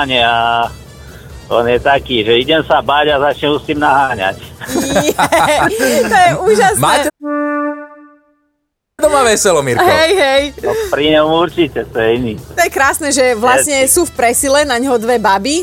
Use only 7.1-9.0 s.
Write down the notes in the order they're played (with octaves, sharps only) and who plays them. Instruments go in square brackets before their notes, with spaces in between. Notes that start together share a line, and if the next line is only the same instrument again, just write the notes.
[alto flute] D4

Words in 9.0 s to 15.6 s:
doma veselo, Mirko? Hej, hej. No, pri ňom určite, to je iný. To je krásne, že vlastne Jasne. sú v presile na ňo dve baby,